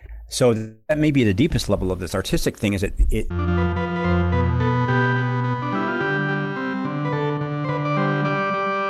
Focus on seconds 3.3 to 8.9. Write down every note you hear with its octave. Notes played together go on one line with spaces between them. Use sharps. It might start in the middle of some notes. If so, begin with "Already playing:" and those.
Already playing: F2
D4
F3
B4
F3 B4
B4
F2 C5
B2 B4
B3 A4
B2 G4
B3
B3
D4
G3 E4
F4
D3 G4
G3
C4
D3
B4
D3 A4
D3
C5
D3 B4
D5
G3 C5
G3 D5
G3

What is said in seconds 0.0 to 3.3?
So that may be the deepest level of this artistic thing is that it,